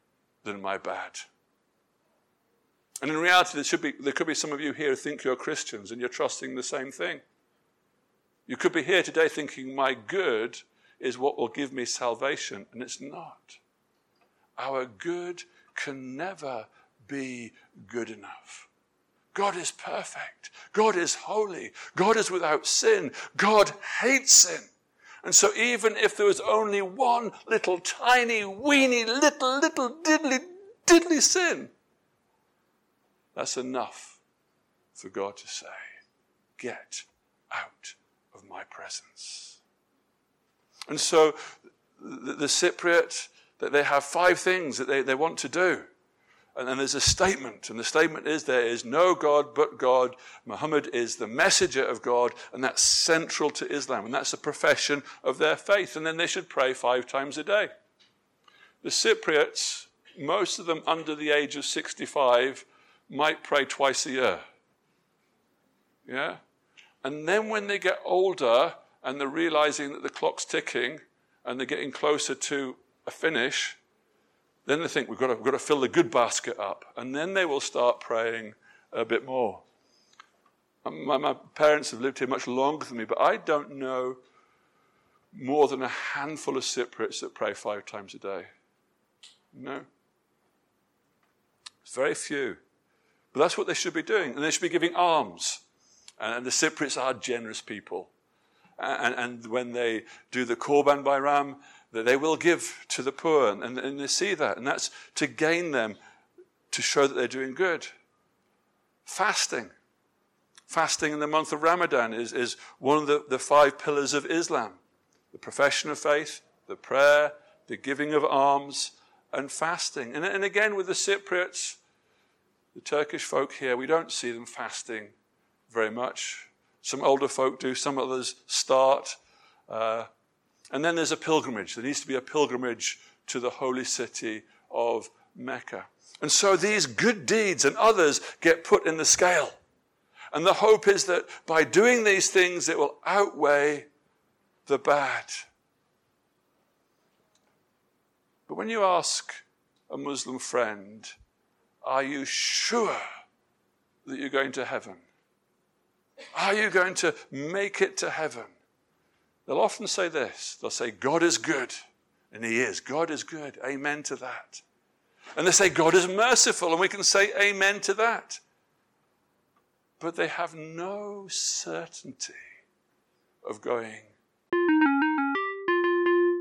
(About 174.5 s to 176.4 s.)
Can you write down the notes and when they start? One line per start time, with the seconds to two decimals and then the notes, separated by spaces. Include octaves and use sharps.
174.53 F4
174.69 D#4
174.81 D#4
174.86 C#4
175.02 D#4
175.18 C#4
175.35 G4
175.68 F4
175.84 F4
176.06 F4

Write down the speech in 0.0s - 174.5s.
than my bad. And in reality, there, should be, there could be some of you here who think you're Christians and you're trusting the same thing. You could be here today thinking, my good is what will give me salvation, and it's not. Our good can never be good enough. God is perfect. God is holy. God is without sin. God hates sin. And so even if there was only one little tiny, weeny, little, little, diddly, diddly sin, That's enough for God to say, Get out of my presence. And so the, the Cypriot, that they have five things that they, they want to do. And then there's a statement, and the statement is there is no God but God. Muhammad is the messenger of God, and that's central to Islam, and that's a profession of their faith. And then they should pray five times a day. The Cypriots, most of them under the age of 65, might pray twice a year. Yeah? And then when they get older and they're realizing that the clock's ticking and they're getting closer to a finish, then they think we've got, to, we've got to fill the good basket up. And then they will start praying a bit more. Um, my, my parents have lived here much longer than me, but I don't know more than a handful of Cypriots that pray five times a day. No. It's very few. But that's what they should be doing. And they should be giving alms. And the Cypriots are generous people. And, and when they do the Korban Bayram, that they will give to the poor, and, and they see that, and that's to gain them to show that they're doing good. Fasting. Fasting in the month of Ramadan is, is one of the, the five pillars of Islam the profession of faith, the prayer, the giving of alms, and fasting. And, and again, with the Cypriots, the Turkish folk here, we don't see them fasting very much. Some older folk do, some others start. Uh, and then there's a pilgrimage. There needs to be a pilgrimage to the holy city of Mecca. And so these good deeds and others get put in the scale. And the hope is that by doing these things, it will outweigh the bad. But when you ask a Muslim friend, are you sure that you're going to heaven? Are you going to make it to heaven? They'll often say this. They'll say, God is good. And He is. God is good. Amen to that. And they say, God is merciful. And we can say amen to that. But they have no certainty of going